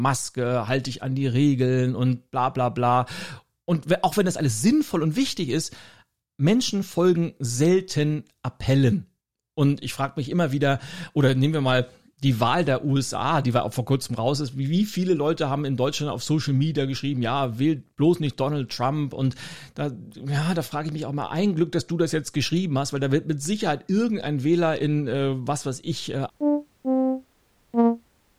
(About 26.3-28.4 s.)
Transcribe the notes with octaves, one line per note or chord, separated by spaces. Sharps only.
D4
C4
A#3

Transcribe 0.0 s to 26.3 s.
Maske, halte dich an die Regeln und bla bla bla. Und auch wenn das alles sinnvoll und wichtig ist, Menschen folgen selten Appellen. Und ich frage mich immer wieder, oder nehmen wir mal die Wahl der USA, die war auch vor kurzem raus ist, wie viele Leute haben in Deutschland auf Social Media geschrieben, ja, wählt bloß nicht Donald Trump und da, ja, da frage ich mich auch mal ein Glück, dass du das jetzt geschrieben hast, weil da wird mit Sicherheit irgendein Wähler in, äh, was weiß ich, äh,